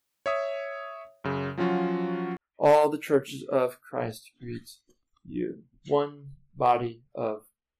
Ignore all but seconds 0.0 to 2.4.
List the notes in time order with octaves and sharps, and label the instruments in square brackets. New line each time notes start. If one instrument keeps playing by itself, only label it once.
[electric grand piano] C#5 E5 D#6
F#2 C#3
F3 F#3 C#4 F4 F#4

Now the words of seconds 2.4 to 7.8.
All the churches of Christ greet you. One body of